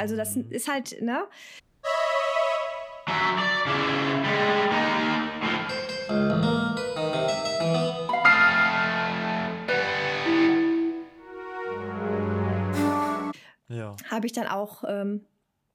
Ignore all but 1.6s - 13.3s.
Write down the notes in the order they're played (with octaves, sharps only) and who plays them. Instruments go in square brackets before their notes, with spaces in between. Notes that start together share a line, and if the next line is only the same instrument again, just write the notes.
[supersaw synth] C#5 D#5 E5 B5
[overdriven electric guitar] F#3 E5
D5
C#3 E4
G3 G#3
A#3 D#4
A2 F3
[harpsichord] C5
C5
C#2
A1
A#3
B4
D#3
C3
E5
E5
E3
B3
[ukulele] F5 B5
[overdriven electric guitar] F2 A3 [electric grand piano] D#6 F6 C7
[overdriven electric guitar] G3 B3 [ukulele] B4
[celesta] E4
[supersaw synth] F#4 A#4
G2 F#3 G#3
[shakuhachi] D4 [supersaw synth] E5 C#6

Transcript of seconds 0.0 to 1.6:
Also das mhm. ist halt, ne?